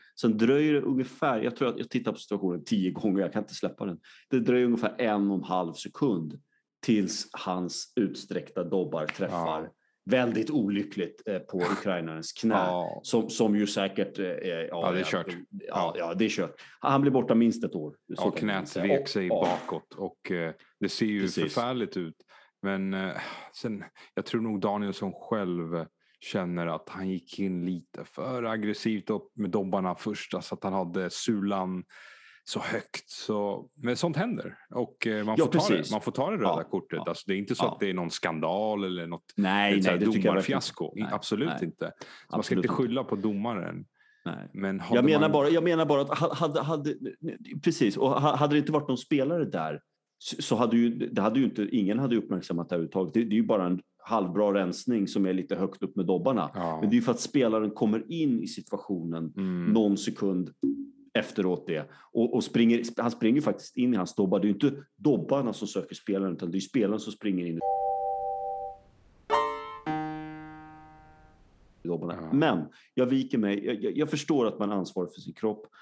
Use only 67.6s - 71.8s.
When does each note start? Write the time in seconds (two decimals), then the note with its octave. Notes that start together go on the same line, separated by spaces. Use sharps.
67.61 B4 D5 G5
69.30 A4 D5 A#5 C6
69.86 D#3